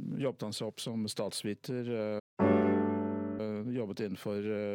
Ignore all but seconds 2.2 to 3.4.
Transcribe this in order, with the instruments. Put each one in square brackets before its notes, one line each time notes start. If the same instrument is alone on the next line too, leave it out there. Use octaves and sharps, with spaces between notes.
[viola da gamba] G2 [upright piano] F#3 A3 D4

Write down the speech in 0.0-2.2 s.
jobbet han seg opp som statsviter,